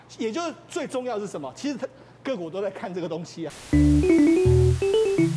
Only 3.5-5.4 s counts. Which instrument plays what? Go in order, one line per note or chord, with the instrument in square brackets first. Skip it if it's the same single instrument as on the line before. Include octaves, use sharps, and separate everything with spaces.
[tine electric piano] D2 D3 D4
F#4
E4
D4
E4
F#4
E2 B2
G4
A4
G4
C#3 E3 E4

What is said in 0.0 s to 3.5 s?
也就是最重要的是什么？其实他各国都在看这个东西啊。